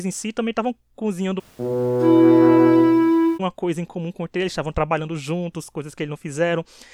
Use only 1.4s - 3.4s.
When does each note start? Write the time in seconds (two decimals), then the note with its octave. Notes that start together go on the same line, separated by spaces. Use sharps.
1.59 B2
2.00 E4